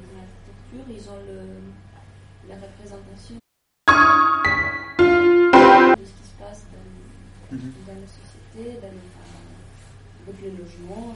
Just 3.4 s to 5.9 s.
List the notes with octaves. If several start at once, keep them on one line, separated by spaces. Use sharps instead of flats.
C#6 D#6 F6 G#6
B6
F4
C4 F4 G4 B4 C6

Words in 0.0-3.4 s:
l'architecture, ils ont le, la représentation